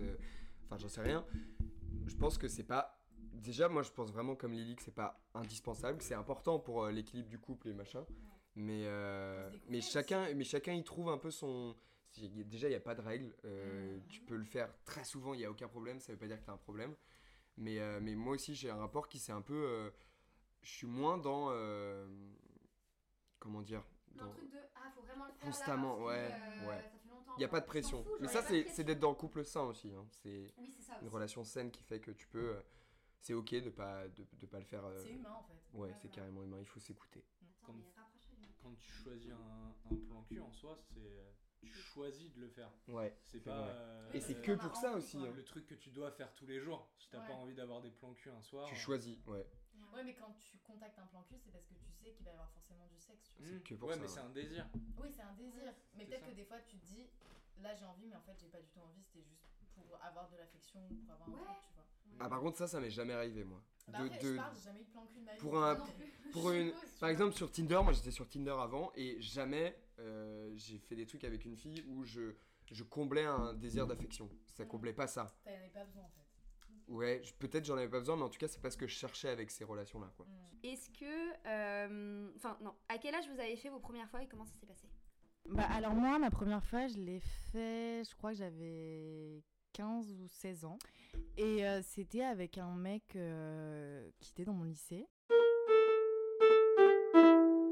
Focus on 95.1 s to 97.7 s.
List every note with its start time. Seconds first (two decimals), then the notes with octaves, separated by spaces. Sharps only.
95.30 A#4
95.68 A4
96.41 A4
96.77 G4
97.14 E4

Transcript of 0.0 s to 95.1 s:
euh, Enfin, j'en sais rien. Je pense que c'est pas. Déjà, moi, je pense vraiment comme Lily que c'est pas indispensable, que c'est important pour euh, l'équilibre du couple et machin. Mais, euh, chacun, mais chacun y trouve un peu son. Déjà, il n'y a pas de règle. euh. Tu peux le faire très souvent, il n'y a aucun problème. Ça veut pas dire que tu as un problème. Mais, euh, mais moi aussi, j'ai un rapport qui s'est un peu. euh, je suis moins dans. euh, comment dire Un dans- truc de ah faut vraiment le faire Constamment, là, ouais, que, euh, ouais. ça fait longtemps, Il n'y a pas de pression. fous, mais y ça, c'est d'être dans le couple sain aussi. hein. C'est Oui, une relation saine qui fait que tu peux. euh, c'est ok de pas, de, de pas le faire. euh, C'est humain en fait. Ouais, c'est carrément humain, il faut s'écouter. Quand tu choisis un, un plan cul en soi, c'est tu choisis de le faire. Ouais. C'est pas. vrai. euh, Et c'est Euh, que pour ça envie, aussi. hein. le truc que tu dois faire tous les jours. Si t'as Ouais. pas envie d'avoir des plans cul un soir. Tu choisis, ouais. Ouais, mais quand tu contactes un plan cul, c'est parce que tu sais qu'il va y avoir forcément du sexe. Tu vois. Que pour ouais, ça, mais ouais. c'est un désir. Oui, c'est un désir. Mais peut-être que des fois, tu te dis, là j'ai envie, mais en fait, j'ai pas du tout envie. C'était juste pour avoir de l'affection, pour avoir un truc, tu vois. Ah, par contre, ça, ça m'est jamais arrivé, moi. Bah De- après, de- je parle, j'ai jamais eu de plan cul de ma vie. pour un- pour une- suppose, Par exemple, sur Tinder, moi j'étais sur Tinder avant et jamais euh, j'ai fait des trucs avec une fille où je, je comblais un désir d'affection. Ça comblait pas ça. T'en avais pas besoin en fait. Ouais, je- peut-être j'en avais pas besoin, mais en tout cas, c'est pas ce que je cherchais avec ces relations-là, quoi. Mm. Est-ce que euh, enfin non, à quel âge vous avez fait vos premières fois et comment ça s'est passé? Bah alors moi, ma première fois, je l'ai fait, je crois que j'avais 15 ou 16 ans. Et euh, c'était avec un mec euh, qui était dans mon lycée.